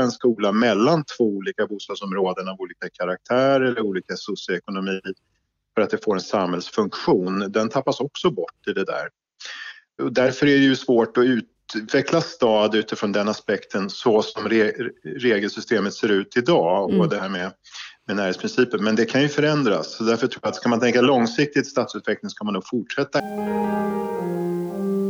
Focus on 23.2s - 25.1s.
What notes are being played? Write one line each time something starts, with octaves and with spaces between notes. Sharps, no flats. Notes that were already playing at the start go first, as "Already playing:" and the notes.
Already playing: G#3 G5
G#4
A#4
G#4
G4
G#4
A#4
A#4
F3 G#4
G3 G4